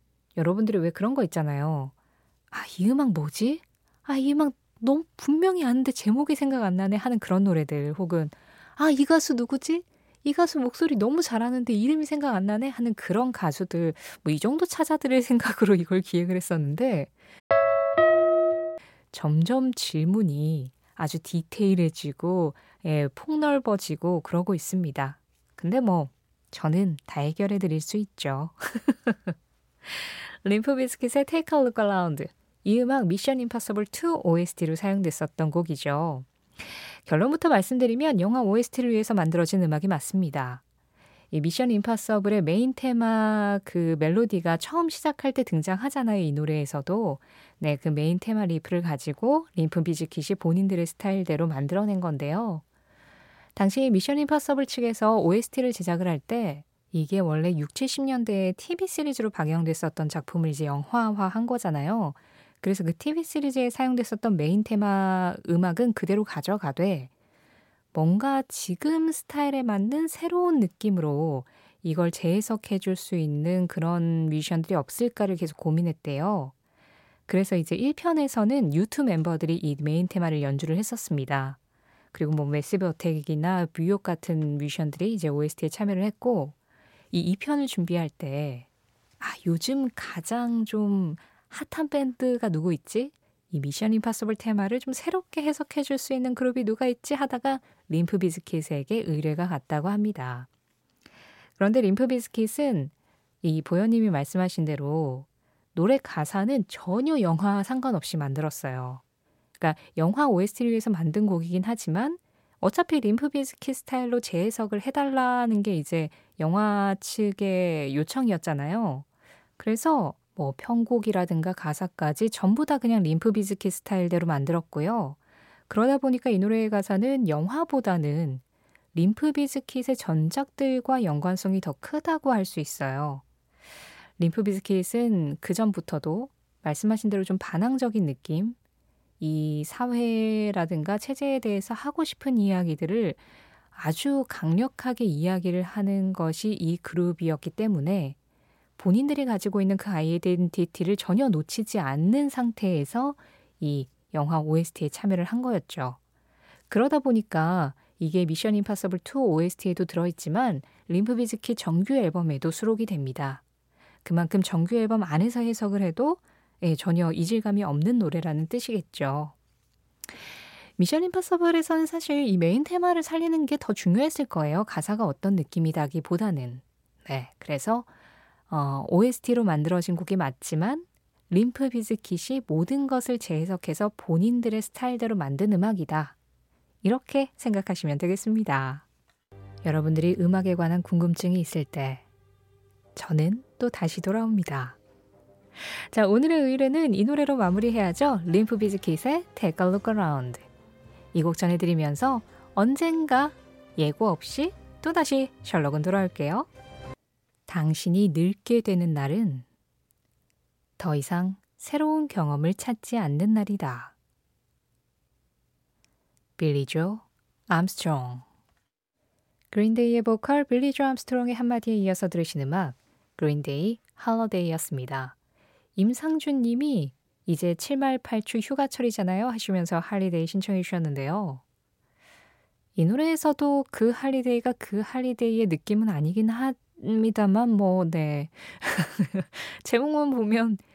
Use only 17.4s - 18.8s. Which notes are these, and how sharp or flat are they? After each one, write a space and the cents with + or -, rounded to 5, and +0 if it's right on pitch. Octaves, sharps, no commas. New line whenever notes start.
C#5 +0 E5 +0
F4 +0 D#5 +45